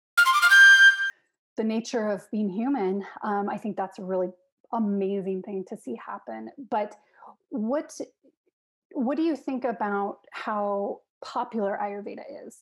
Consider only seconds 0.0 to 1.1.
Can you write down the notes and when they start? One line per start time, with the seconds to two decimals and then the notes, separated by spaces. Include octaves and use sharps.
0.18 F6
0.26 C6
0.34 D6
0.42 F6
0.50 G6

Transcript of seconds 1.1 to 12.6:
the nature of being human, um, I think that's a really amazing thing to see happen. But what what do you think about how popular Ayurveda is?